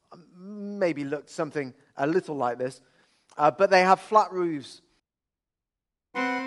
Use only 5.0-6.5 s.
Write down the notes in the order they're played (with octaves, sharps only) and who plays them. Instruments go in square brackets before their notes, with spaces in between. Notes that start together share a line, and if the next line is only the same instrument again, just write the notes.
[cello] C4 [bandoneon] B4 F#5 C6